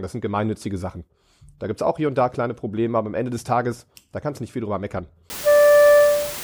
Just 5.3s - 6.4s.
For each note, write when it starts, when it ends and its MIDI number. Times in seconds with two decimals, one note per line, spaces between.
5.46 6.32 74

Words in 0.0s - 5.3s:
Das sind gemeinnützige Sachen. Da gibt's auch hier und da kleine Probleme, aber am Ende des Tages, da kannst du nicht viel drüber meckern.